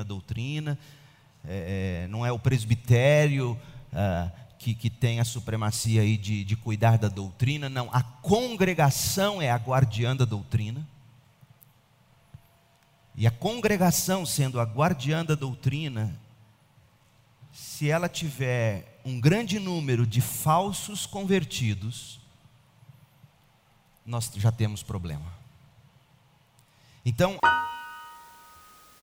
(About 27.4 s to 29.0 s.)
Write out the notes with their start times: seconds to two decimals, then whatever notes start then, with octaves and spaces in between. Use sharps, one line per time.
27.43 A#5 D#6 F#6